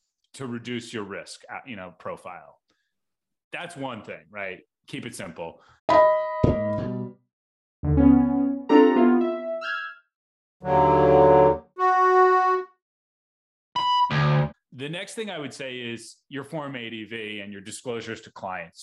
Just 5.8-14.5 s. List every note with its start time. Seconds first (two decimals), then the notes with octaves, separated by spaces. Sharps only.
5.89 D#5 B5
6.43 G#2 A#3
6.78 B2 G3
7.83 D#2 D3
7.97 B3 C#4
8.69 C4 D4 F4 G4 A4 A#5
8.96 B3 E4 F4
9.21 E5
9.61 E6 F6 G6 G#6
10.63 D#2 D3 F#3
11.79 F#4
13.76 B5
14.11 D2